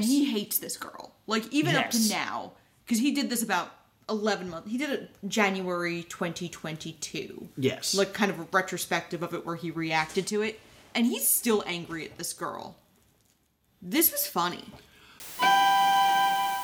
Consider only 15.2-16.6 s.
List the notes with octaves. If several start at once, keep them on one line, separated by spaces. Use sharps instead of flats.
G5 B5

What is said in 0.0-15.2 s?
And he hates this girl. Like, even up to now. Because he did this about 11 months. He did it January 2022. Yes. Like, kind of a retrospective of it where he reacted to it. And he's still angry at this girl. This was funny.